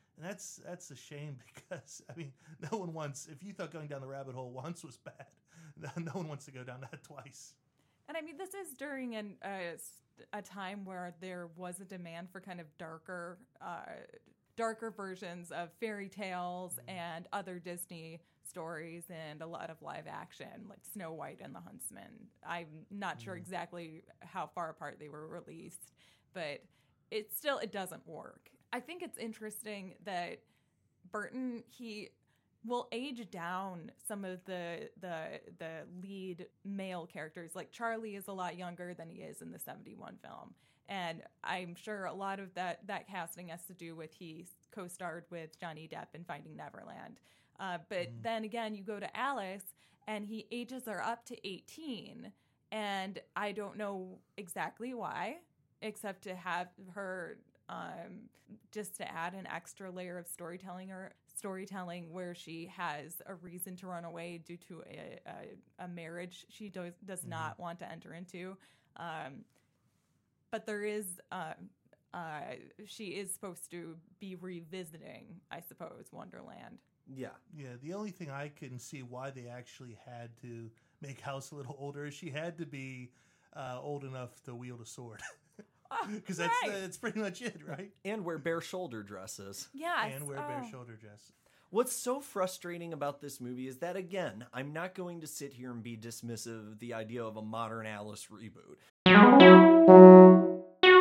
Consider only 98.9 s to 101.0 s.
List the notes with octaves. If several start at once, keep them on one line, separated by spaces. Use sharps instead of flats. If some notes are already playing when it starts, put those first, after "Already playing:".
F#3
G#3
B3
C#4
F#3 E4
F#3
F#4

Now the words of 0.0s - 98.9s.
and that's that's a shame because I mean, no one wants. If you thought going down the rabbit hole once was bad, no one wants to go down that twice. And I mean, this is during an, uh, a time where there was a demand for kind of darker, uh, darker versions of fairy tales mm-hmm. and other Disney stories, and a lot of live action, like Snow White and the Huntsman. I'm not mm-hmm. sure exactly how far apart they were released, but it still it doesn't work. I think it's interesting that Burton he will age down some of the the the lead male characters. Like Charlie is a lot younger than he is in the 71 film. And I'm sure a lot of that that casting has to do with he co-starred with Johnny Depp in Finding Neverland. Uh, but mm. then again, you go to Alice and he ages her up to 18. And I don't know exactly why, except to have her um, just to add an extra layer of storytelling or storytelling where she has a reason to run away due to a, a, a marriage she does, does mm-hmm. not want to enter into. Um, but there is, uh, uh, she is supposed to be revisiting, I suppose, Wonderland. Yeah. Yeah. The only thing I can see why they actually had to make Alice a little older is she had to be uh, old enough to wield a sword. because that's right. that's pretty much it, right? And wear bare shoulder dresses. Yeah, and wear oh. bare shoulder dresses. What's so frustrating about this movie is that, again, I'm not going to sit here and be dismissive of the idea of a modern Alice reboot.